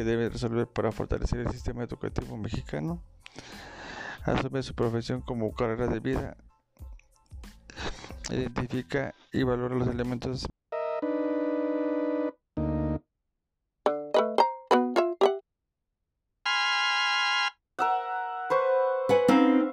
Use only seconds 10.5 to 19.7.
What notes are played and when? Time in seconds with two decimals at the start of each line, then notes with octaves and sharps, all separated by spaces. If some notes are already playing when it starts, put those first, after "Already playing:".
10.72 A#4 D#5 E5
11.02 D4 D#4 B4
12.57 D2 A#3 D#4
13.86 D3
14.14 A3 B4 D#5
14.38 C5 A#5
14.71 B3 F#4 B4
14.96 F4 C#5 E5
15.21 G4 E5 F#5
16.46 G#5 B5 C6 F6
17.79 A#4 E5 F#5
18.50 B4 C5 C#6
19.09 B4 F#5 G#5
19.28 C4 C#4 D#4 E5 F5